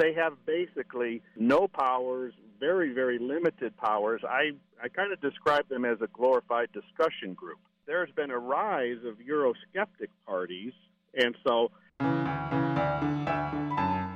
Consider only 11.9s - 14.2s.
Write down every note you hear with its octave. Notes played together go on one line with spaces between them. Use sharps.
C#3 E3
D2
C#3 E3
D2 D5
D3
D2 E5
D3
B5
F#2 A5